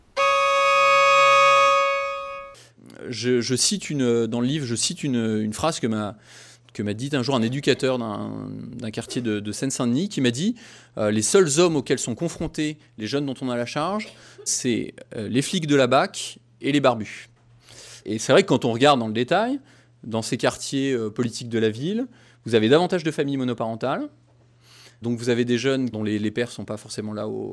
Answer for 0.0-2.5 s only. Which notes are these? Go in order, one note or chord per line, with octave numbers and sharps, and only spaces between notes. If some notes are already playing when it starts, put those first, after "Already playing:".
C#5 D#6